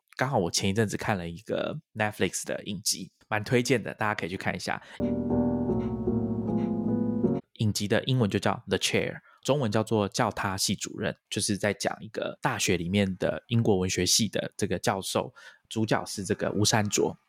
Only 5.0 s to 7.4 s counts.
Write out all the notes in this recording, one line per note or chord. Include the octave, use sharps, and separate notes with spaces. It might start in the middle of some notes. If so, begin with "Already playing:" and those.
Already playing: E2 B2 G3 A#3 D4
E2 B2 G3 A#3 D4
B1 A2 F#3 A#3
B1 A2 F#3 A#3
A2 F3 G#3 B3
A2 F3 G#3 B3
C#3 F#3 A#3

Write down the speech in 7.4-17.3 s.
影集的英文就叫 The Chair，中文叫做叫他系主任，就是在讲一个大学里面的英国文学系的这个教授，主角是这个吴山卓。